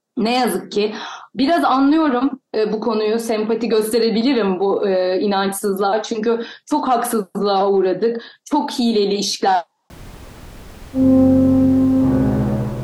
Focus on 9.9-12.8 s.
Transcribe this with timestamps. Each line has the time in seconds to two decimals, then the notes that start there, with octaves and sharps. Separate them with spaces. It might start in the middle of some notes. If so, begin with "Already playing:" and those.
10.95 F#1 C4
11.98 C#2 G#2 B2